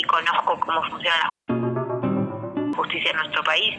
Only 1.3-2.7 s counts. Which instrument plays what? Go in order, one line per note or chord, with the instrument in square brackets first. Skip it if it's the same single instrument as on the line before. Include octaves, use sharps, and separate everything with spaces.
[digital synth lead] B2 [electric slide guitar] A#3 C#4 F4 G#4
[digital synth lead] B2
C3
B2
[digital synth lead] A#2 [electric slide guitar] D#3 G3 C4
[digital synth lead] A2
A2
A#2
[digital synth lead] B2 [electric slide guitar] D4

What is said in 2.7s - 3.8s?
justicia en nuestro país